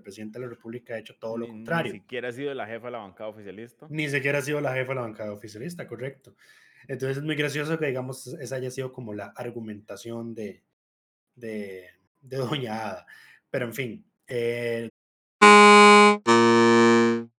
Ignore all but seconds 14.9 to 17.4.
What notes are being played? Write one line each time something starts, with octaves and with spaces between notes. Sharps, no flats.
G#3
A#2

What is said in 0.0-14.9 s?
presidente de la República ha hecho todo lo contrario. Ni siquiera ha sido la jefa de la bancada oficialista. Ni siquiera ha sido la jefa de la bancada oficialista, correcto. Entonces es muy gracioso que, digamos, esa haya sido como la argumentación de, de, de Doña Ada. Pero en fin, eh,